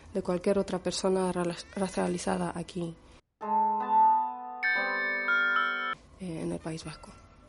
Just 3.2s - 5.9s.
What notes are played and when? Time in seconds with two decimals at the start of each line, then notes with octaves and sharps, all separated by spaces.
3.41 G#3 A4
3.80 B3 A5
4.63 G6 A6 C#7
4.75 G3 B3 C4
5.28 F6
5.56 E6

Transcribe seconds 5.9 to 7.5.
eh, en el País Vasco.